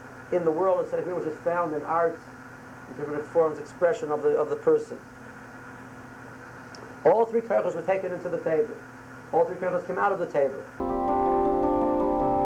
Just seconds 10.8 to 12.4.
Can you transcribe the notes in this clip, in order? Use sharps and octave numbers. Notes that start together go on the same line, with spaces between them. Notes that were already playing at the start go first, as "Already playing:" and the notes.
Already playing: G3 A#3 C4 F4
G4
D4
F3
D4
D4
A#3
G3
C3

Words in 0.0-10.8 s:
in the world, aesthetic beauty which is found in art, in different forms, expression of the, of the person. All three koichos were taken into the Teva. All three koichos came out of the Teva.